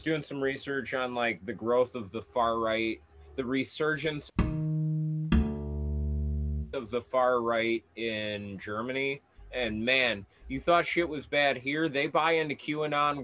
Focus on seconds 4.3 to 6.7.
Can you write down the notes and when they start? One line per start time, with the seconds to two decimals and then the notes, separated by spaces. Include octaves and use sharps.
4.39 D#3
5.32 D2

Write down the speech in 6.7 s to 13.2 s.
of the far right in Germany. And man, you thought shit was bad here. They buy into QAnon